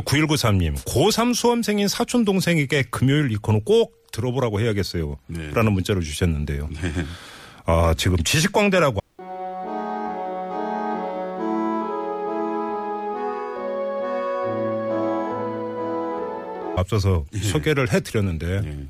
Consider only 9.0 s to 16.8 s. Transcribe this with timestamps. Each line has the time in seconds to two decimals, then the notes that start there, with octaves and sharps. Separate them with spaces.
9.19 F#3 F#4
9.62 A3 D#4 G#4
10.07 F#3
10.50 A3 D#4 G#4
10.94 F#3
11.38 A3 E4
11.81 F#3 G#4
12.25 A3 E4
12.69 G#3
13.13 B3 F#4
13.56 G#3 C#5
14.00 B3 F#4
14.44 A2
14.87 G#3 B3 E4
15.26 A4
15.30 A2 B4
15.75 G#3 B3 E4
16.11 G#4
16.18 F#3 A4
16.55 F#4
16.61 E4 G#4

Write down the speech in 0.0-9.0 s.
9193님 고3 수험생인 사촌 동생에게 금요일 이 코너 꼭 들어보라고 해야겠어요. 네. 라는 문자를 주셨는데요. 아, 지금 지식광대라고